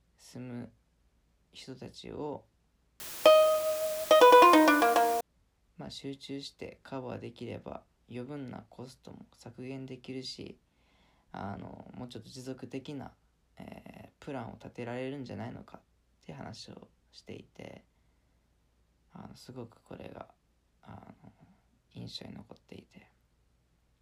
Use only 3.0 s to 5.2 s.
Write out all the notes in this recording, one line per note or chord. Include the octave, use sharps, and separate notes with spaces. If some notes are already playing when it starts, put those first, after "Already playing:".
D#5
D#5
B4
B4
F4
D#4
D4
A#3
A#3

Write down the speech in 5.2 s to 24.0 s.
まあ、集中してカバーできれば余分なコストも削減できるしあのもうちょっと持続的な、えー、プランを立てられるんじゃないのかって話をしていてあのすごくこれがあの印象に残っていて。